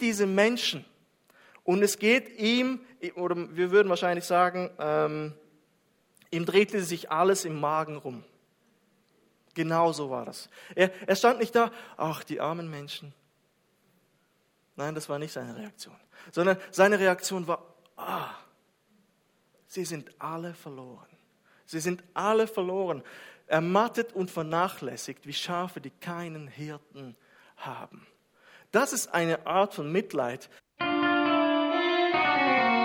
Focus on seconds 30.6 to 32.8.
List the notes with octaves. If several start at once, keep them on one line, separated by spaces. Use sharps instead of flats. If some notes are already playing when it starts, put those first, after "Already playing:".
D4 F4
F4
E4
F4
D#4 F#4
D4
C#4
C4
A#3